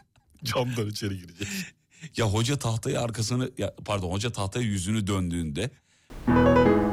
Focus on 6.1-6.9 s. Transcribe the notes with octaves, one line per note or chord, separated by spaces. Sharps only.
E1 E2 B2
B4
C#5
B4
A1 G#2 E3 G#4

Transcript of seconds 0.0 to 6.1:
camdan içeri girecek. Ya hoca tahtaya arkasını ya pardon hoca tahtaya yüzünü döndüğünde